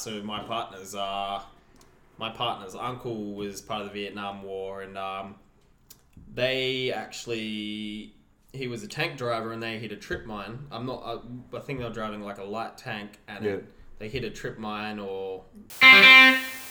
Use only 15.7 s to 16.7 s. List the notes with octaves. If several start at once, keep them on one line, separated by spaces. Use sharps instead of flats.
C4
G3
C4